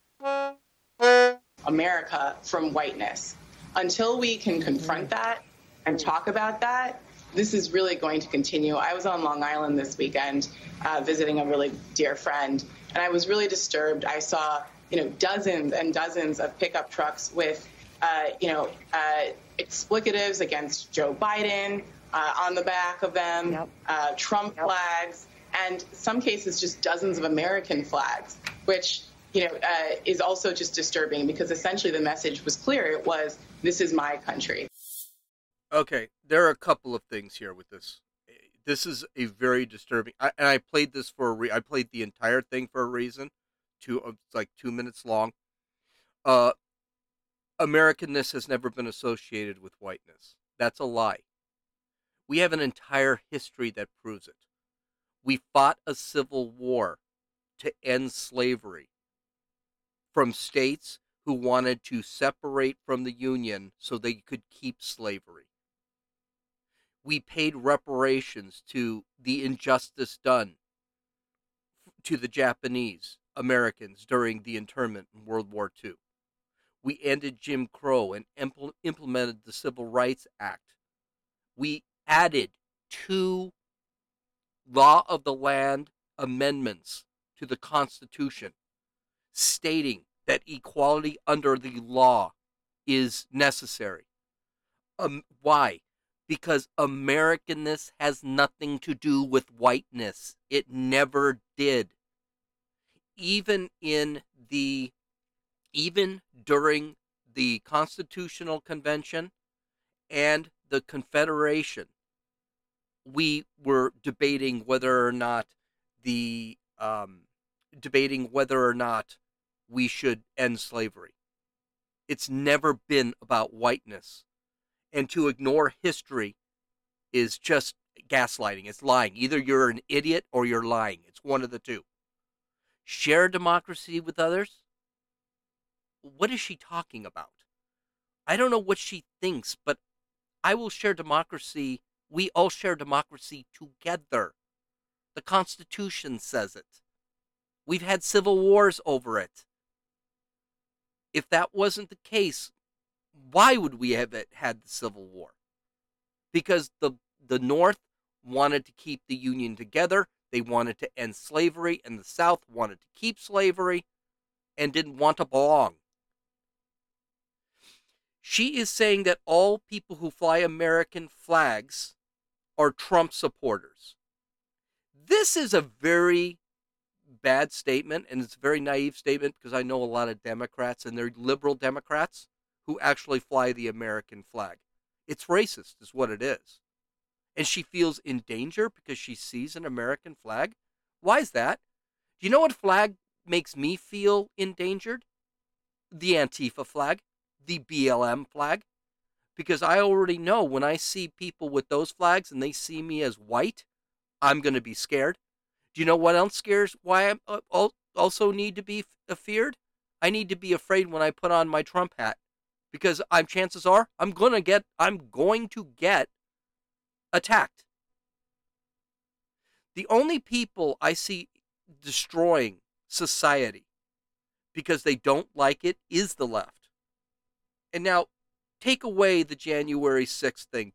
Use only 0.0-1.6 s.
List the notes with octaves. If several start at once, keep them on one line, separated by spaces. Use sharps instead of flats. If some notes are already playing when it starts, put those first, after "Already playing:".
C#4
B3